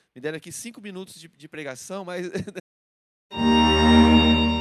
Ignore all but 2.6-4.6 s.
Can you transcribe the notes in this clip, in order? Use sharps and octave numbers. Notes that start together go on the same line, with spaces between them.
D#2 G3 A#5